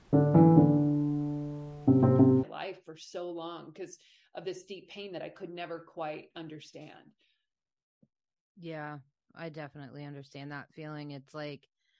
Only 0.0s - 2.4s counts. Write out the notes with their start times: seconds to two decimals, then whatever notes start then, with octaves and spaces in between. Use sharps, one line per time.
0.13 D3 D4
0.34 E3 E4
0.56 D3 D4
1.87 C3 C4
2.02 C3 C4
2.19 C3 C4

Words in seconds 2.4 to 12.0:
life for so long because of this deep pain that I could never quite understand. Yeah, I definitely understand that feeling. It's like,